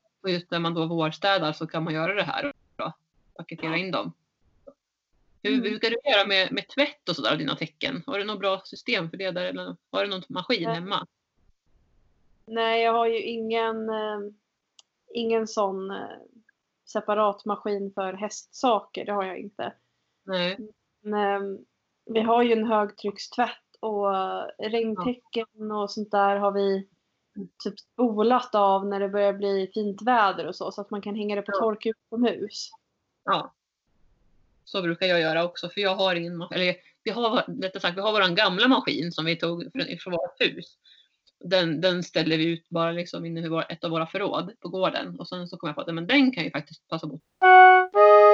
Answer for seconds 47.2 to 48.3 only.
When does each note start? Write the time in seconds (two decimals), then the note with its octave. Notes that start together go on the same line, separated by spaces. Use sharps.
47.43 F#4 F#5
47.95 G#4 D#5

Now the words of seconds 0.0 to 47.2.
Och just när man då vårstädar så kan man göra det här då. Paketera in dem. Hur Mm. brukar du göra med, med tvätt och sådär av dina tecken? Har du något bra system för det där eller har du någon maskin Nej. hemma? nej jag har ju ingen, eh, ingen sån eh, separat maskin för hästsaker. Det har jag inte. Nej. Men, eh, vi har ju en högtryckstvätt och regntecken och sånt där har vi typ spolat av när det börjar bli fint väder och så. Så att man kan hänga det på Ja. tork utomhus. Ja. Så brukar jag göra också för jag har ingen maskin. Eller vi har, rättare sagt, vi har vår gamla maskin som vi tog från, från vårt hus. Den, den ställer vi ut bara liksom inne i vår, ett av våra förråd på gården. Och sen så kom jag på att men den kan ju faktiskt passa på att